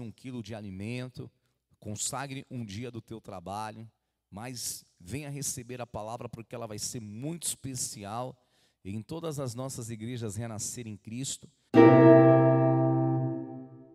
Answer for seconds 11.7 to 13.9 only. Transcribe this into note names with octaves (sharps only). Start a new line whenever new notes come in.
C3 E4 A#4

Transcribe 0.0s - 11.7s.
um quilo de alimento, consagre um dia do teu trabalho, mas venha receber a palavra porque ela vai ser muito especial em todas as nossas igrejas renascer em Cristo.